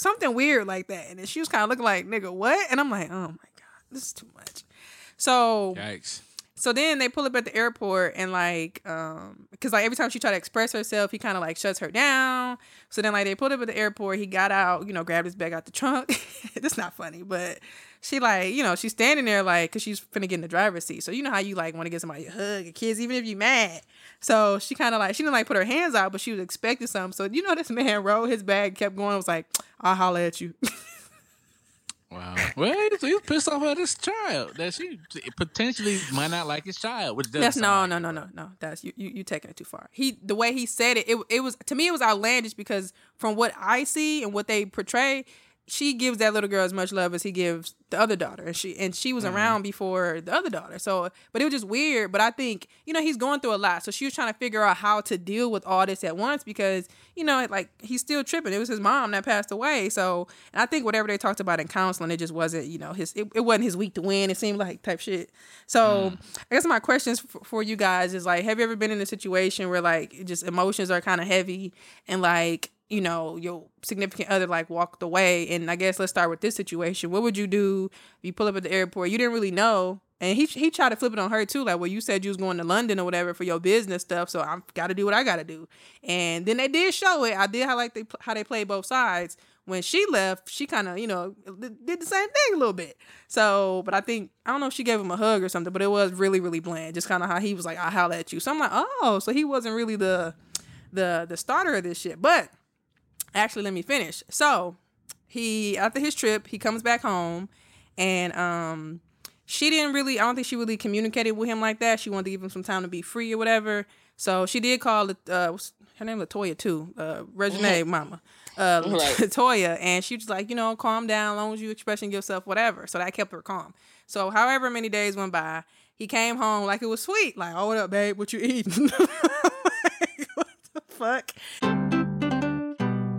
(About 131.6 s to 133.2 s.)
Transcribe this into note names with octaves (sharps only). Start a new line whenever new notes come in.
D2 D3 G3 C4 A4 C5
C4 E4
D4
C4
D4
B2 G3 B3